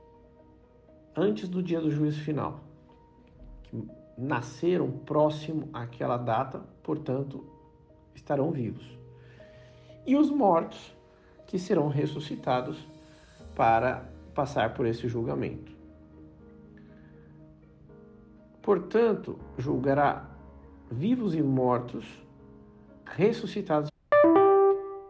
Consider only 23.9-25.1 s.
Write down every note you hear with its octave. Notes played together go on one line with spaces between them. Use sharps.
D5
E4
G4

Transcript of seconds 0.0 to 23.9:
antes do dia do juízo final, que nasceram próximo àquela data, portanto, estarão vivos. E os mortos, que serão ressuscitados para passar por esse julgamento. Portanto, julgará vivos e mortos ressuscitados